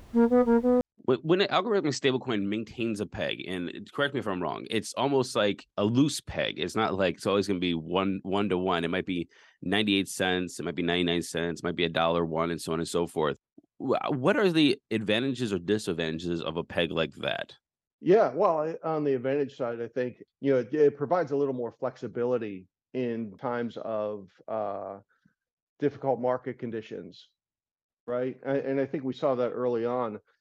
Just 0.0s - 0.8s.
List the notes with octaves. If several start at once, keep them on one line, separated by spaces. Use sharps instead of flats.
A#3
B3
A#3
B3